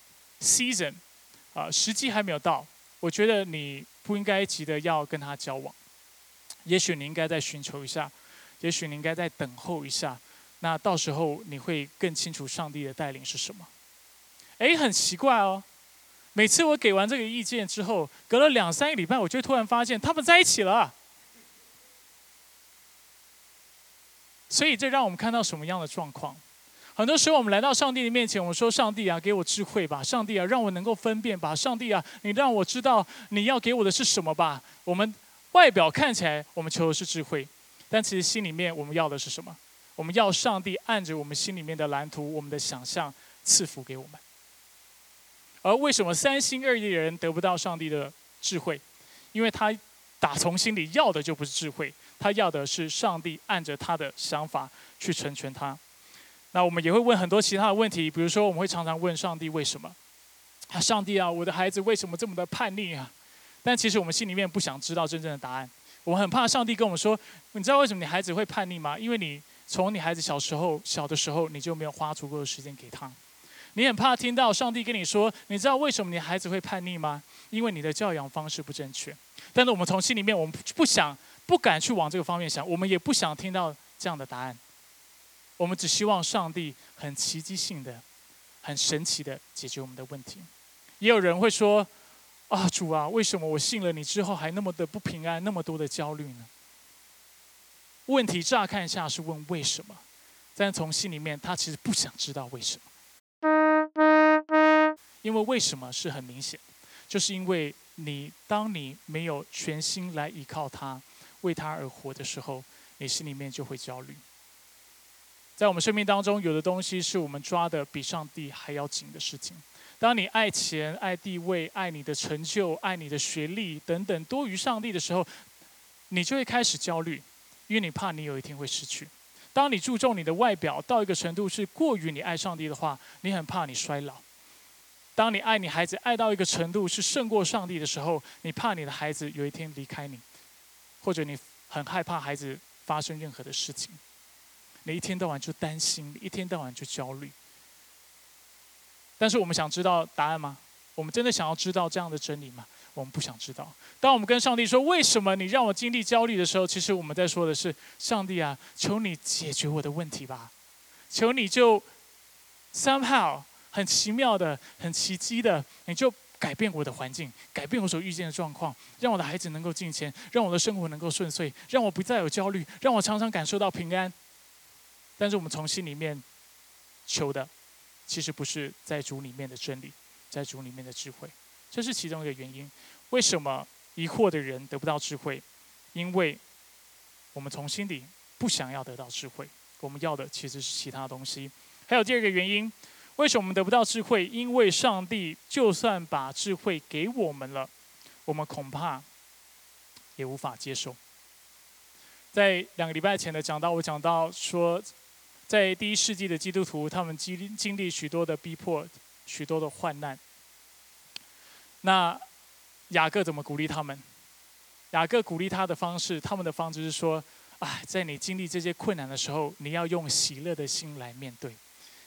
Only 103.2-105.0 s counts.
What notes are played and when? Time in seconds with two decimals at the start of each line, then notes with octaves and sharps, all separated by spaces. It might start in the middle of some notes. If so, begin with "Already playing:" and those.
103.44 D#4
103.98 D#4
104.52 D#4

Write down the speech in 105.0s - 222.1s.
因为为什么是很明显，就是因为你当你没有全心来依靠他，为他而活的时候，你心里面就会焦虑。在我们生命当中，有的东西是我们抓的比上帝还要紧的事情。当你爱钱、爱地位、爱你的成就、爱你的学历等等多于上帝的时候，你就会开始焦虑，因为你怕你有一天会失去。当你注重你的外表到一个程度是过于你爱上帝的话，你很怕你衰老。当你爱你孩子爱到一个程度是胜过上帝的时候，你怕你的孩子有一天离开你，或者你很害怕孩子发生任何的事情，你一天到晚就担心，一天到晚就焦虑。但是我们想知道答案吗？我们真的想要知道这样的真理吗？我们不想知道。当我们跟上帝说“为什么你让我经历焦虑”的时候，其实我们在说的是：“上帝啊，求你解决我的问题吧，求你就 somehow 很奇妙的、很奇迹的，你就改变我的环境，改变我所遇见的状况，让我的孩子能够进前，让我的生活能够顺遂，让我不再有焦虑，让我常常感受到平安。”但是我们从心里面求的。其实不是在主里面的真理，在主里面的智慧，这是其中一个原因。为什么疑惑的人得不到智慧？因为我们从心底不想要得到智慧，我们要的其实是其他东西。还有第二个原因，为什么我们得不到智慧？因为上帝就算把智慧给我们了，我们恐怕也无法接受。在两个礼拜前的讲到，我讲到说。在第一世纪的基督徒，他们经经历许多的逼迫，许多的患难。那雅各怎么鼓励他们？雅各鼓励他的方式，他们的方式是说：，啊，在你经历这些困难的时候，你要用喜乐的心来面对，